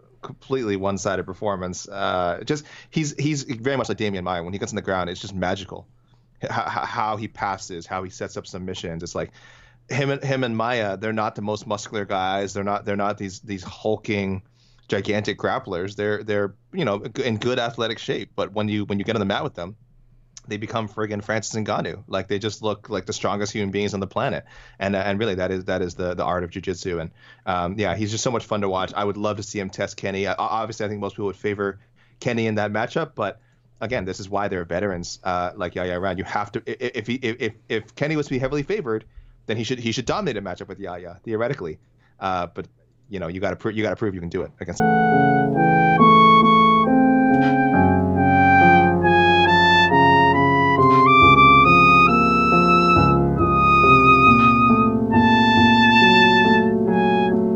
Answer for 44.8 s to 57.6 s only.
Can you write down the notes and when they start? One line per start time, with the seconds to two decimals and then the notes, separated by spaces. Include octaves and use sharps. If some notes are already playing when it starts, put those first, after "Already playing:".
Already playing: C#3 E3 A3 F#5
45.12 C#3
45.56 E3 G5
45.99 A3 C#6
46.42 A3 C#6
46.86 C4 G5
47.30 C#3
47.73 F#2
48.17 C#3 G5
48.61 F3
49.04 F3 G#5
49.47 F3 A5
49.91 C#3 A#5
50.34 C#3 B5
50.78 C3 C6
51.07 D6
51.21 C#2
51.36 D6
51.65 F3 D#6
52.08 A#3 E6
52.52 F3
52.96 C#2
53.39 C#2 D#6
53.83 C3
54.27 A#2
54.70 A3
55.13 A#2 A5
55.57 A#2
56.01 F#3
56.44 A3
56.87 F#3 G#5
57.32 A3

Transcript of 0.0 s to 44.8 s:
completely one-sided performance. Uh, just he's he's very much like Demian Maia. When he gets on the ground, it's just magical. How, how he passes, how he sets up submissions. It's like him and him and Maia. They're not the most muscular guys. They're not they're not these these hulking gigantic grapplers. They're they're you know in good athletic shape, but when you when you get on the mat with them, they become friggin' Francis Ngannou. Like they just look like the strongest human beings on the planet. And uh, and really that is that is the the art of jujitsu. And um, yeah, he's just so much fun to watch. I would love to see him test Kenny. Uh, obviously, I think most people would favor Kenny in that matchup, but again, this is why they're veterans uh, like Yahya Around. You have to if he if if Kenny was to be heavily favored, then he should he should dominate a matchup with Yahya theoretically. Uh, but you know you got to prove you got to prove you can do it against